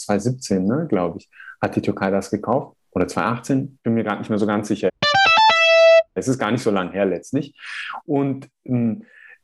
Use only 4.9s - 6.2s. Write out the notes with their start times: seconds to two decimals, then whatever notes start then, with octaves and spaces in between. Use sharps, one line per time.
5.03 D5
5.15 G5
5.26 E5
5.38 A5
5.49 E5